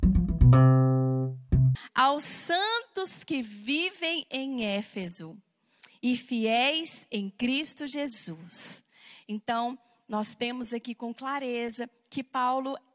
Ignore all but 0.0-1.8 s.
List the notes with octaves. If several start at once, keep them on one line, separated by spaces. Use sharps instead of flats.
F#3
F3
E3
B2
C3
C3